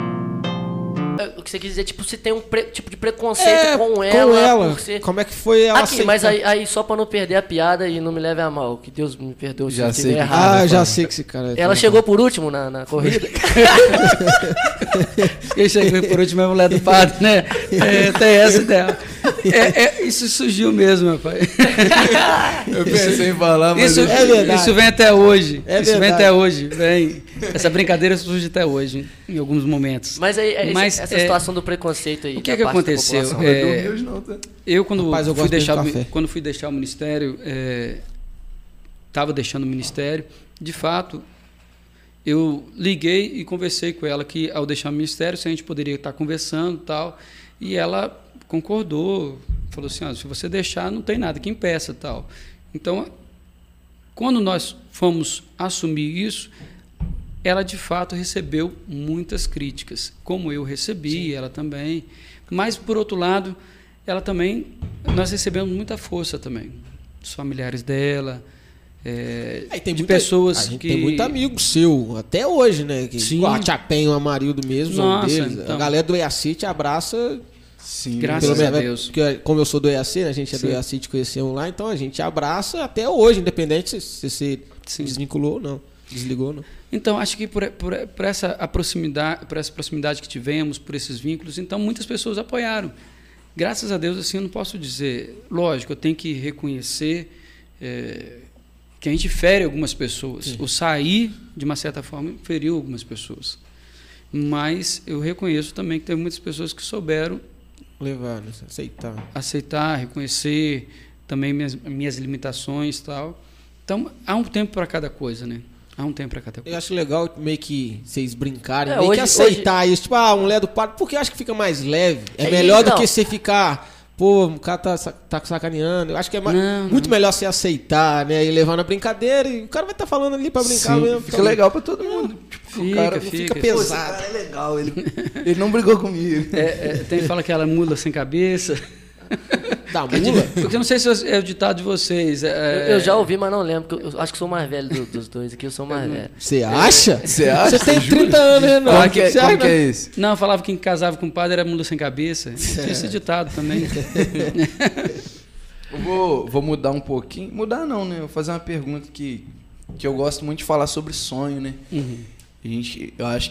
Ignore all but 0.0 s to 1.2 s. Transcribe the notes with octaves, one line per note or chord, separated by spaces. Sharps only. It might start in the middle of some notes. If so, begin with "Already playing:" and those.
Already playing: C2 A#2 F3
C2 A#2 F3 C5
D3 F3